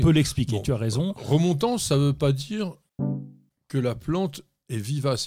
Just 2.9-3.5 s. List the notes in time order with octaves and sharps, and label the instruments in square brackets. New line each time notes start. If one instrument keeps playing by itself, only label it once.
[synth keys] C#3 G3 B3 D4